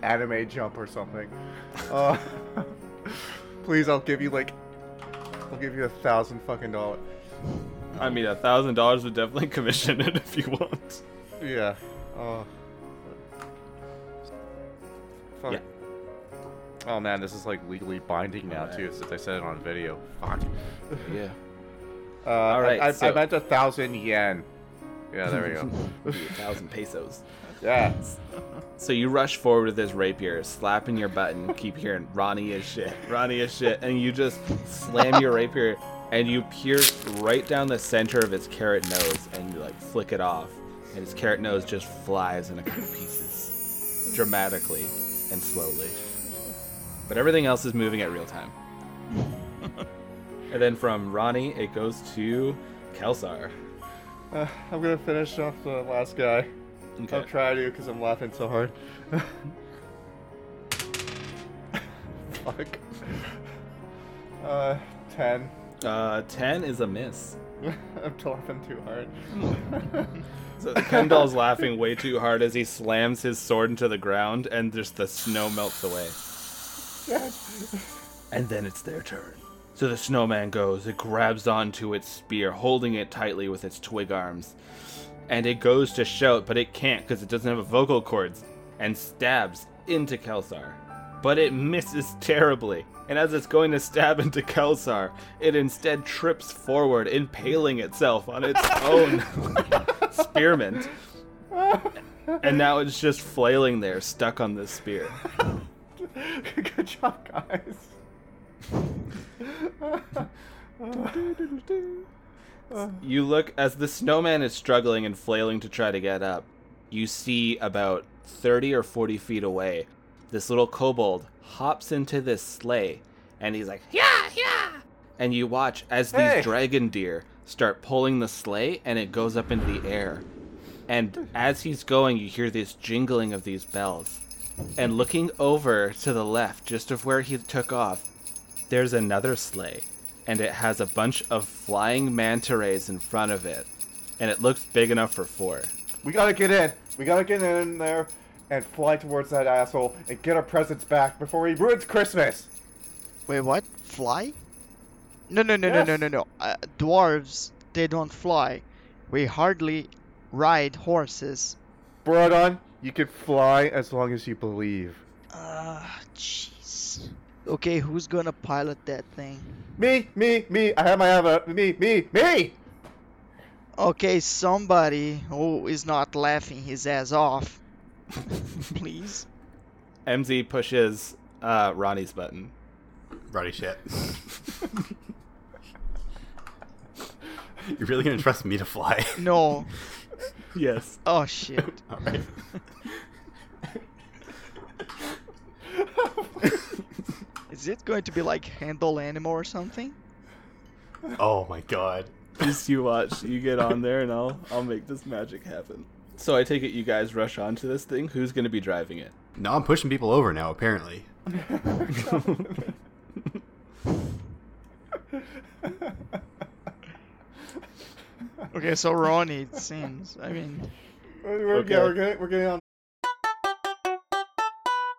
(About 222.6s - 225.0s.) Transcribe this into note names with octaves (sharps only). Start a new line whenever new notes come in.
B4
A4
G4
G4
F#4
G4
A4
B4